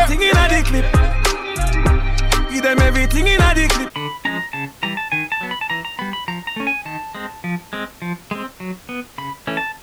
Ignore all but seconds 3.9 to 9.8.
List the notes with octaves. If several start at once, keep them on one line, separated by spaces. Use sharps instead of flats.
D3 B5
F3 G#3 C#4 A#5
C#3 A5
E3 G3 A#5
A5
D#3 G#5
A5
F#3 B3
B5
A5
E3 A#5
A#5
G3 B3 B5
B5
F3 A#5
A#5
A3 C#4
G#5
D#3 A5
G#3 C4
F3
G#3 C4
F3
G#3 C4
F#3
B3
C#3 B5
E3 A3 C#4
A5